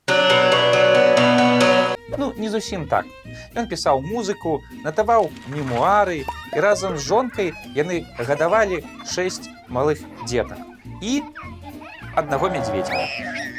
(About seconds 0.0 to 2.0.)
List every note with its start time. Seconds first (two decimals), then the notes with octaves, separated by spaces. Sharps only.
0.08 F#3 D4
0.30 B2
0.52 B2
0.73 F#3
0.95 B3
1.17 B2
1.38 B3
1.61 F#3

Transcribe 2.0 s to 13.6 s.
Ну, не зусім так. Ён пісаў музыку, натаваў мемуары і разам з жонкай яны гадавалі шэсць малых дзетак і аднаго мядзведзіка.